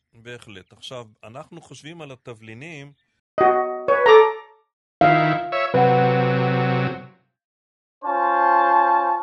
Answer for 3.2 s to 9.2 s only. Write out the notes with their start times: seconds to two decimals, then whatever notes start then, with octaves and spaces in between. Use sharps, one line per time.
3.38 F#4 D#5
3.88 B4 C#5
4.06 A4 A#5 D6
5.01 D#3 E4 F5
5.52 C#5 E5
5.74 C3 F#3 B4 F#5
8.05 C#4 F4 C5 A5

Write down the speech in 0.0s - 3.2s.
בהחלט. עכשיו, אנחנו חושבים על התבלינים